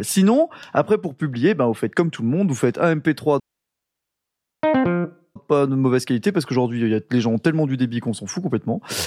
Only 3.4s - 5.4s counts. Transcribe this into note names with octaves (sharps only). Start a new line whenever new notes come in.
D#4
C4
F3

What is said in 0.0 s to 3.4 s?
Sinon, après, pour publier, ben, vous faites comme tout le monde, vous faites un MP3